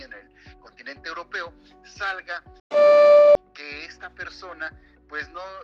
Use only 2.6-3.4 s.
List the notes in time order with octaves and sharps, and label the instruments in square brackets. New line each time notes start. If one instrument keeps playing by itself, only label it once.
[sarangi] D5